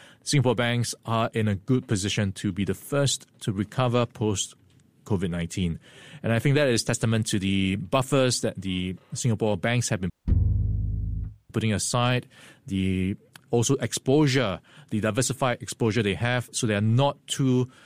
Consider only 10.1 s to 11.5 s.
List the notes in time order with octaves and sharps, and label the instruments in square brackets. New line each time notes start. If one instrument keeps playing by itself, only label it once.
[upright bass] G#1 E2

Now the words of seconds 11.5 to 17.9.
putting aside, the also exposure, the diversified exposure they have, so they are not too